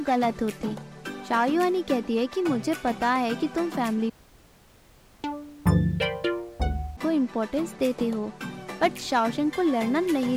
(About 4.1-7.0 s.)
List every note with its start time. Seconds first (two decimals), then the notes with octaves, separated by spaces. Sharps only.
5.24 D4
5.66 D2 G2 D3 E3 F3 A6
6.00 A#4 C5 D5 G5 B5 C6
6.24 F4 A#4 D5
6.60 G#1 D2 F#5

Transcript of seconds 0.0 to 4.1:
गलत होती। शाओयुआनी कहती है कि मुझे पता है कि तुम फैमिली